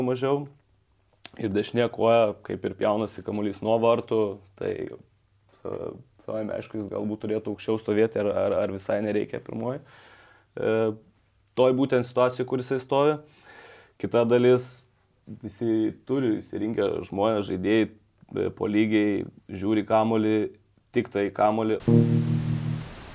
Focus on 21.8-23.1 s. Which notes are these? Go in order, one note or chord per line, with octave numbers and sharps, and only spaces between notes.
A#2 D#3